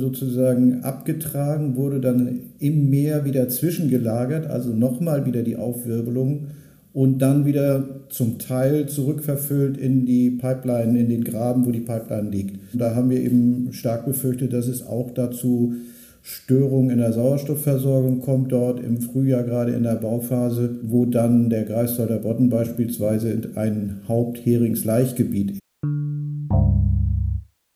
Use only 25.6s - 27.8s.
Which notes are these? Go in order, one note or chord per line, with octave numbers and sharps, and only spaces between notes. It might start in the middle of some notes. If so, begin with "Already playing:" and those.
D3
C#2 G2